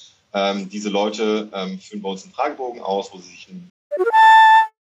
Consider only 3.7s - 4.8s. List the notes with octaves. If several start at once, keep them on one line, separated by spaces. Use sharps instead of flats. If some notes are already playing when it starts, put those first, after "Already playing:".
D5
F#4
A#4
A5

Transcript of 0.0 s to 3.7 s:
Ähm, diese Leute ähm, führen bei uns einen Fragebogen aus, wo sie sich,